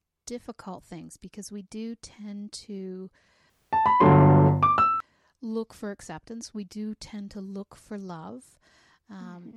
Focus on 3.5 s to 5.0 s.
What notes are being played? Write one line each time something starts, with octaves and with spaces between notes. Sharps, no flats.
A5
B5
G1 G2 D3 F#3 C6
D6
E6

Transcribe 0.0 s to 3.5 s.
difficult things because we do tend to